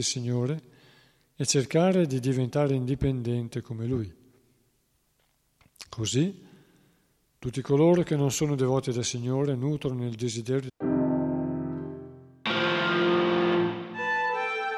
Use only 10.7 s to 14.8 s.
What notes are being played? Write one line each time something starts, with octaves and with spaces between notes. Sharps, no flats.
F2 C3 D#3 G4
A2 F3
B4 A5
A4 G5